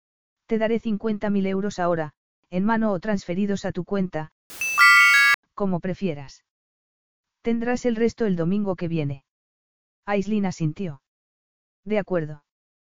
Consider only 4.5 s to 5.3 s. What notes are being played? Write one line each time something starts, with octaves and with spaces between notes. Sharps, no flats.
E7
D6 F6 B6 C#7
C#7 F7
G#6